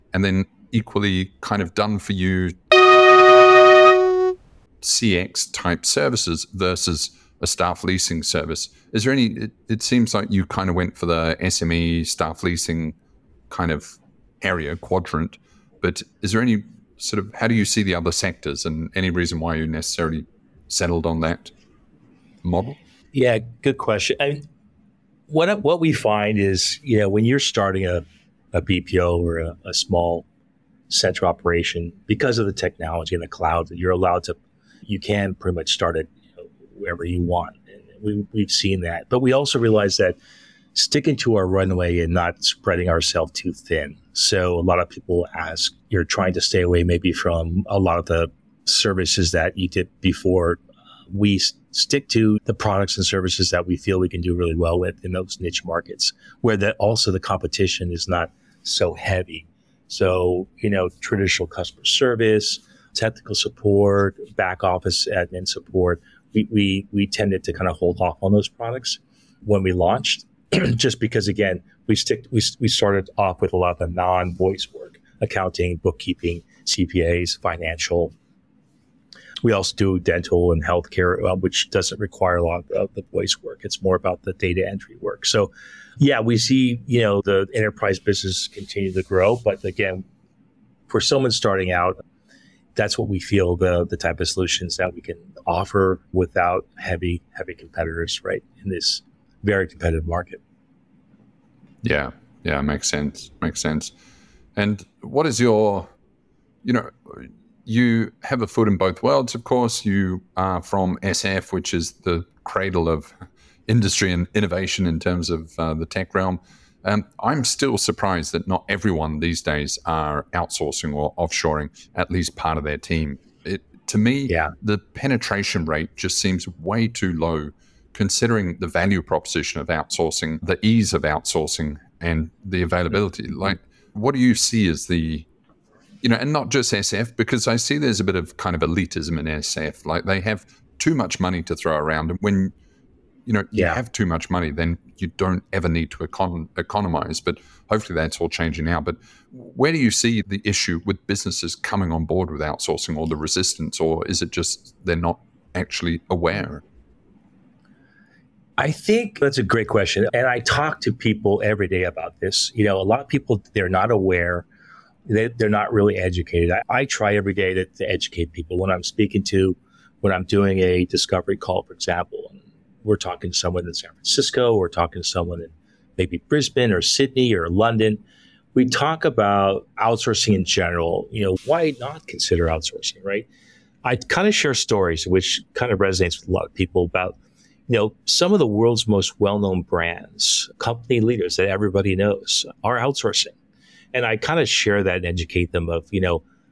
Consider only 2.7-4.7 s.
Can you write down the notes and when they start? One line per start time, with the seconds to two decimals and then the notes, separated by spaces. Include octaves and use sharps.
2.72 F#4 D#5